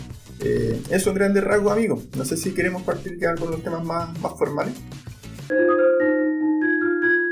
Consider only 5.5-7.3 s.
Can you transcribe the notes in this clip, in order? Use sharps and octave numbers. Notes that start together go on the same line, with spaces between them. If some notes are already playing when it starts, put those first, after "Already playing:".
Already playing: D#4 C5 G#6
F4
D#6
C5 F6
D#4 A#6
D#4
D#4
F4 G#6
F4 F6
F4 G#6